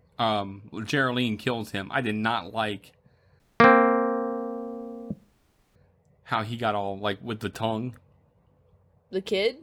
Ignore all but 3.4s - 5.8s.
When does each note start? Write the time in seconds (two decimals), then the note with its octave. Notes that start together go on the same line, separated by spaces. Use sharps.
3.60 A#3 C4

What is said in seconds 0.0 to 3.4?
Um, Geraldine kills him. I did not like